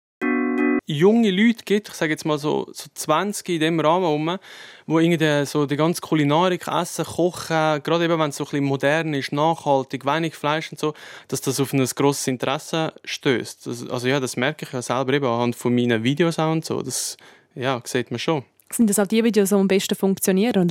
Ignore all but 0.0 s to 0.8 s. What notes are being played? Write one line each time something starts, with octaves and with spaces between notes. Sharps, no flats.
B3 D4 F#4
B3 D4 F#4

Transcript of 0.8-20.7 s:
junge Leute gibt, ich sage jetzt mal so, so 20 in dem Rahmen herum, wo irgendwie so die ganze Kulinarik, Essen, Kochen, gerade eben wenn es so ein bisschen modern ist, nachhaltig, wenig Fleisch und so, dass das auf ein grosses Interesse stößt. Also ja, das merke ich ja selber eben anhand von meinen Videos auch und so. Das ja, sieht man schon. Sind das auch die Videos, die am besten funktionieren?